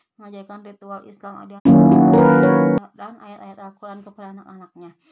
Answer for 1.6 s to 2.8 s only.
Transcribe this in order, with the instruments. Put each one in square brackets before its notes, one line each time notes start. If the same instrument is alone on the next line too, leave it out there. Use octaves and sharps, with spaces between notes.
[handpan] D#3 F#3 A#3 C#4 E4
F#4
A#4
B4
C#5